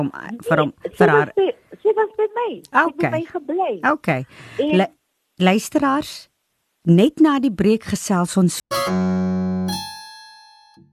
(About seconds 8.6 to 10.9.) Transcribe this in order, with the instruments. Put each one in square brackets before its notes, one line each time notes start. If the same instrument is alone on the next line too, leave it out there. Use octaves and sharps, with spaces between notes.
[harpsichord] C#5 E5 F5 B5 C6 D#6
F#2
G#5 A5